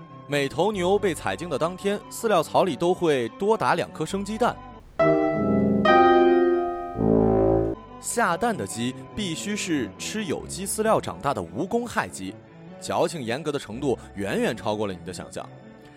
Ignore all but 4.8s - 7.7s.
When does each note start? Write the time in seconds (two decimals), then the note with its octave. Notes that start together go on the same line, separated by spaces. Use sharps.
4.99 D#3 G4 E5
5.36 F#2 C3 G#3
5.85 C4 F4 F#4 D#5 G5
6.95 A1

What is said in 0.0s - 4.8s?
每头牛被采精的当天，饲料槽里都会多打两颗生鸡蛋。